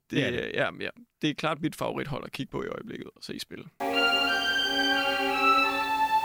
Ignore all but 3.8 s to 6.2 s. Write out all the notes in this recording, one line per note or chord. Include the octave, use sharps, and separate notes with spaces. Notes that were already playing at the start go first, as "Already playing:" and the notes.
Already playing: A#3 C#4 G4
F6
G6
C#4 G4
F6
E6
A5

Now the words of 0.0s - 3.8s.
Det, det er, det. Ja, ja, det er klart mit favorithold at kigge på i øjeblikket og se spille.